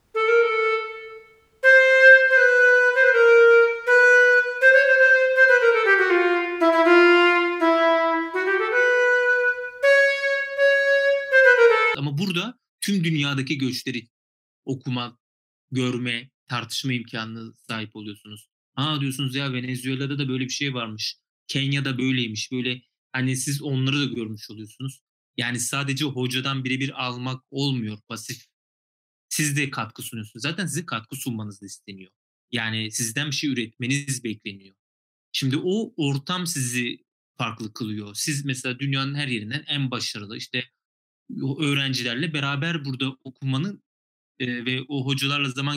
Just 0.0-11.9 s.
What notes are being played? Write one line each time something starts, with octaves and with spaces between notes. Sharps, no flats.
A4
A#4
A4
C5
C5
B4
C5
B4
A#4
B4
C5
C#5
C5
C5
C5
B4
A#4
A4
G4
F#4
F4
E4
E4
F4
E4
F#4
G4
A4
B4
C#5
C#5
C5
B4
A#4
A4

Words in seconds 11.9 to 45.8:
Ama burada tüm dünyadaki göçleri okuma, görme, tartışma imkanına sahip oluyorsunuz. Ha diyorsunuz ya Venezuela'da da böyle bir şey varmış. Kenya'da böyleymiş. Böyle hani siz onları da görmüş oluyorsunuz. Yani sadece hocadan birebir almak olmuyor pasif. Siz de katkı sunuyorsunuz. Zaten sizin katkı sunmanız da isteniyor. Yani sizden bir şey üretmeniz bekleniyor. Şimdi o ortam sizi farklı kılıyor. Siz mesela dünyanın her yerinden en başarılı işte öğrencilerle beraber burada okumanın e, ve o hocalarla zaman